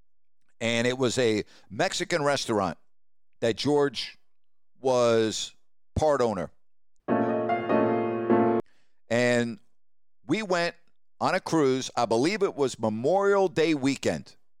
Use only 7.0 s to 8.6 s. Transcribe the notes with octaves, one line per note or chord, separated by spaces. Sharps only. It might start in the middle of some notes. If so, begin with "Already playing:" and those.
A#2 A3 C#4 D#5
D#5
F5
A#2 A3 C#4 D#5
A#2 A3 C#4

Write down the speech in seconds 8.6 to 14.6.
And we went on a cruise. I believe it was Memorial Day weekend.